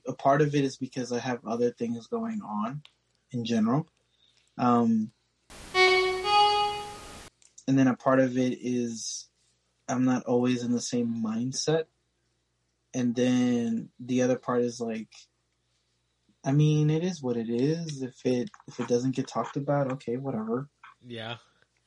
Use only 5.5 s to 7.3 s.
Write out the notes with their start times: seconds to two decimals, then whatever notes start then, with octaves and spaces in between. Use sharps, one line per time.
5.75 F#4
6.24 G#4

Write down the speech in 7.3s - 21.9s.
and then a part of it is I'm not always in the same mindset. And then the other part is like, I mean, it is what it is. If it if it doesn't get talked about, okay, whatever. Yeah.